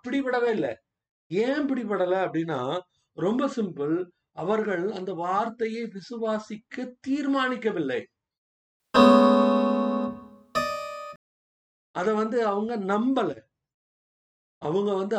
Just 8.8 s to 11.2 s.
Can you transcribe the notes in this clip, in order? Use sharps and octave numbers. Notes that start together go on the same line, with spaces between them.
G#3 A3 B3 C#4
D5 D#5